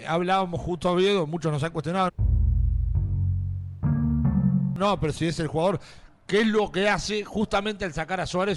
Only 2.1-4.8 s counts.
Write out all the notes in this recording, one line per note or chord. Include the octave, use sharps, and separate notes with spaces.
D#1 G#1
F#1
D2 D3 A3 A#3
C#3 F#3 G3 A3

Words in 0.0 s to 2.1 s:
eh, hablábamos justo a Oviedo, muchos nos han cuestionado,